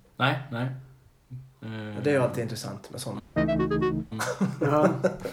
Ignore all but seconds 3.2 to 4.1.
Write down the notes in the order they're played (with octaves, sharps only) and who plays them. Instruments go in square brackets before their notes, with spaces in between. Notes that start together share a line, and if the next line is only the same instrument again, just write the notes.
[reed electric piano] C#2 C#3 E3 A3 D#4 [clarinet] D#5
[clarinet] E5
F#4
G#4
F#4